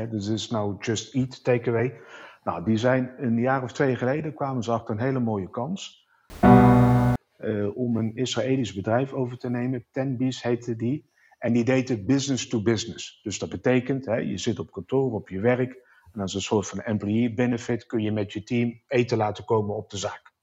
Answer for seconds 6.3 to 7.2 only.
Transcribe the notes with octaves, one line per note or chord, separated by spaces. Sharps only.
C2 B2 G3 B3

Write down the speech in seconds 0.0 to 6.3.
Ja. Dus het is nou Just Eat Takeaway. Nou, die zijn een jaar of twee geleden kwamen ze achter een hele mooie kans.